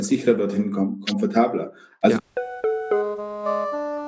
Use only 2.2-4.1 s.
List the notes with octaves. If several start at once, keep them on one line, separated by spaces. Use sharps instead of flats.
B4 F#5
A4 F#5
G#3 G#4
G#3
D5
D4